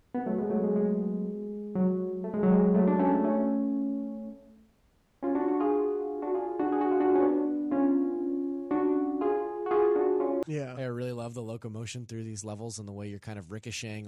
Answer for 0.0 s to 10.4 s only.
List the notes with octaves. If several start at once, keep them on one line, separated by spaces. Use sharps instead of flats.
B3
F#3 A3
G#3 B3
F#3 A3
G#3
G#3
F#3
A3
G#3
F#3
G#3
F#3 A3
D4
A3 C#4
A3 C#4
C#4 F4
D4 F#4
D4 F#4
F4 G#4
D4 F#4
F4 G#4
D4 F#4
G#4
F#4
F4
D4 F#4
C#4
B3 D4
C#4 F4
D4 F#4
F4 G#4
F#4
F4 G#4
D4 F#4
C#4 F4